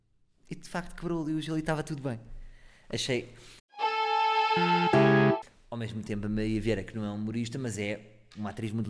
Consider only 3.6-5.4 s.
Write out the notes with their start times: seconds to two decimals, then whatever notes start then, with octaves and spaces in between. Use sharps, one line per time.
3.76 A4 G#5
4.56 F3
4.93 C#3 G#3 E4 G4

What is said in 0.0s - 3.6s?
E de facto quebrou ali o gelo e estava tudo bem. Achei,